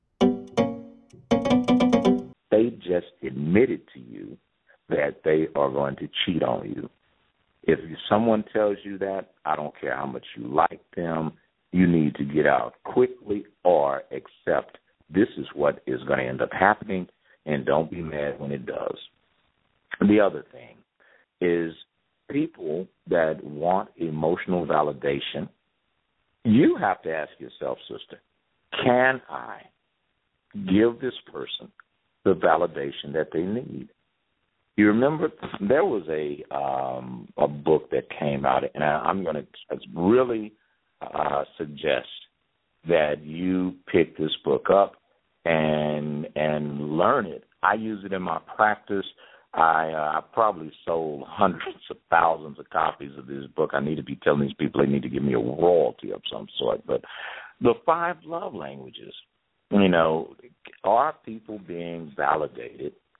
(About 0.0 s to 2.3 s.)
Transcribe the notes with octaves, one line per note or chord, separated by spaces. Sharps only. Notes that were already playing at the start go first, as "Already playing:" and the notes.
G3 B3
A#3 C#4
A#3 C#4
C#4
B3 D4
B3 D4
B3 D4
A#3 C#4
G3 B3